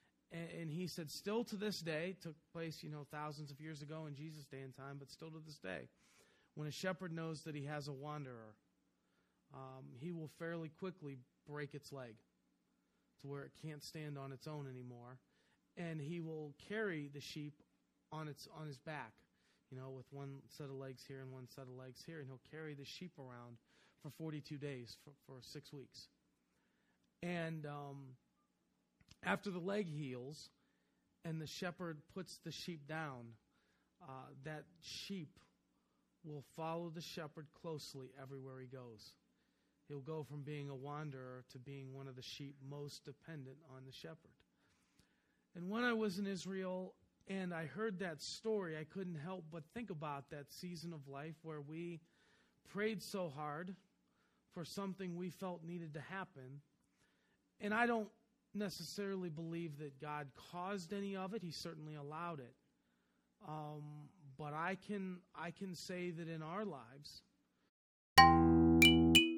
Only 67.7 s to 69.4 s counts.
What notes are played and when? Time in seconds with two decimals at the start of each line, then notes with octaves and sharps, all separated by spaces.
68.18 E2 G5 C6 A#6
68.82 D7 F#7
69.15 D#7 F#7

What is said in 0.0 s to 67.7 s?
And, and he said, still to this day, took place, you know, thousands of years ago in Jesus' day and time, but still to this day, when a shepherd knows that he has a wanderer, um, he will fairly quickly break its leg to where it can't stand on its own anymore, and he will carry the sheep on its on his back, you know, with one set of legs here and one set of legs here, and he'll carry the sheep around for 42 days for, for six weeks. And um, after the leg heals, and the shepherd puts the sheep down, uh, that sheep will follow the shepherd closely everywhere he goes. He'll go from being a wanderer to being one of the sheep most dependent on the shepherd. And when I was in Israel and I heard that story, I couldn't help but think about that season of life where we prayed so hard for something we felt needed to happen. And I don't necessarily believe that God caused any of it, He certainly allowed it. Um, but I can, I can say that in our lives,